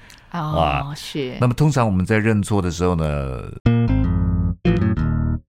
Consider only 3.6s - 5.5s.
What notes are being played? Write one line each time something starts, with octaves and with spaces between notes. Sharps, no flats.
A#2 A#3
G#1 C4
G#1 F2
A1 E3 F3
F#2 A2
D#1 G#1 D#2